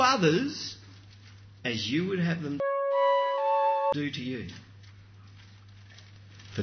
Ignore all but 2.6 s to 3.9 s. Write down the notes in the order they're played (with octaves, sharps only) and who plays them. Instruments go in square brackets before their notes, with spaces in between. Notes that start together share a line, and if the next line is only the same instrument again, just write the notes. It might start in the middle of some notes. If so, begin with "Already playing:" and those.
Already playing: [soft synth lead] C#5
[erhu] B5
A5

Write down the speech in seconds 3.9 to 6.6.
do to you. For